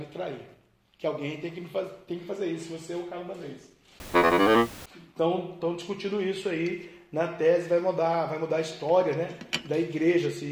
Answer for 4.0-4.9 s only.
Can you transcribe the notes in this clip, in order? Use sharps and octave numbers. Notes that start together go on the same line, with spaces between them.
F2
E2
F2
G2
A2
A#2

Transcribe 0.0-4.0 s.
me trair que alguém tem que, tem que fazer isso, você é o cara da vez.